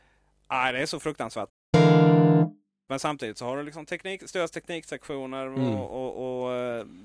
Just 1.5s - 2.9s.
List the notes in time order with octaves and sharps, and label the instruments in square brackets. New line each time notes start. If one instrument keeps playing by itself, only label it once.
[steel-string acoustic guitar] D3 E3 G#3 D4 A#4 F5